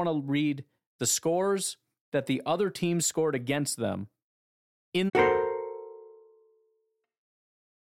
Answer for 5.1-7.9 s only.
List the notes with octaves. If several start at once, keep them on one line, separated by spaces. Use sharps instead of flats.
F#4 A4 A#4 C5